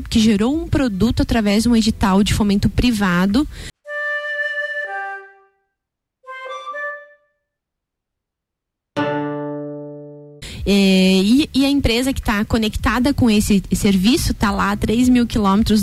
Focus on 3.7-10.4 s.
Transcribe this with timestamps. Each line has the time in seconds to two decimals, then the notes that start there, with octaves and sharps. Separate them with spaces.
3.86 D5
4.87 G4
6.25 C5
6.49 D6
6.73 D5
8.97 D3 D4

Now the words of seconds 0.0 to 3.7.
que gerou um produto através de um edital de fomento privado